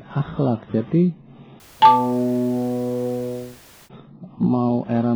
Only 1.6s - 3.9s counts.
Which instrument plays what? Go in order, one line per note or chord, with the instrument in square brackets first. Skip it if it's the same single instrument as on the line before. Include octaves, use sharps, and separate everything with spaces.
[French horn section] B2 [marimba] A5 D6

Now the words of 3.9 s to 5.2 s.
mau era